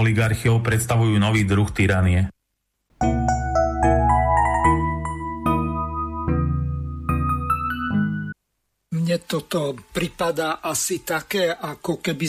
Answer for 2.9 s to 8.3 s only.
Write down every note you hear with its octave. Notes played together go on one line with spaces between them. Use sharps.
C#2 B2 A#3 E4 F#5
F#5
E5
C#2 B2 A#3 E4 G#5
B5
A#5
B5
A#5
D#2 D#3 A#3 E4 B5
B5
D#2 D#3 A#3 E4 D#6
D#2 C#3 E3 B3
D#2 C#3 E3 B3 D#6
D#6
E6
F#6
G#2 D#3 G#3